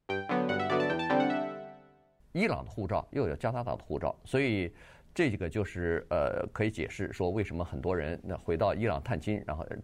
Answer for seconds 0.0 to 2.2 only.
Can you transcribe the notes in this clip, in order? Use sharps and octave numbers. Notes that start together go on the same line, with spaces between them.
G2 G5
D3 F#3 B3
G2 F#5
E5
D3 F#3 B3 D5
A5
E2 G5
A5
D3 G3 C4 G5
F#5
E5